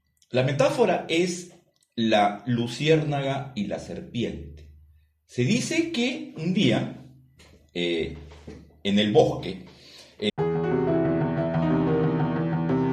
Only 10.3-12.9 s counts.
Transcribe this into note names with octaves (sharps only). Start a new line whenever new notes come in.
E2 G#4
E2
F#4
C3
E3 E4
E2
E2
E2 E4
E2
D#4
C3
D#3
E2
E2
E2
E2
C3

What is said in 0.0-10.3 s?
la metáfora es la luciérnaga y la serpiente. Se dice que un día, en el bosque,